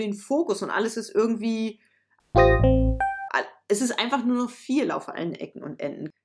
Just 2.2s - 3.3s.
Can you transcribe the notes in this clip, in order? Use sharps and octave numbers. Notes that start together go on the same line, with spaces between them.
A1 F4 G4 C5 D#6 A#6
A1 C4
G5